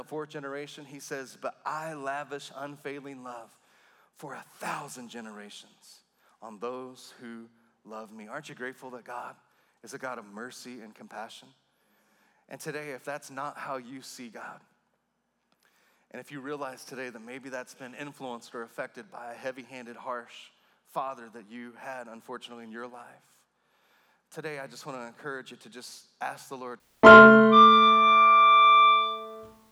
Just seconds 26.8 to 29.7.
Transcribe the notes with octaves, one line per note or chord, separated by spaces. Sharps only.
A3 C6 F6
D6